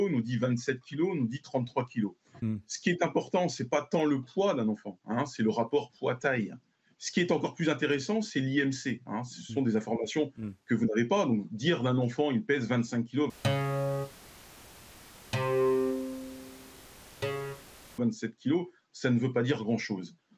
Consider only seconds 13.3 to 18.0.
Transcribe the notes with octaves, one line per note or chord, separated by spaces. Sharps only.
C#3
C3
C#3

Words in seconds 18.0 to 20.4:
27 kilos, ça ne veut pas dire grand-chose.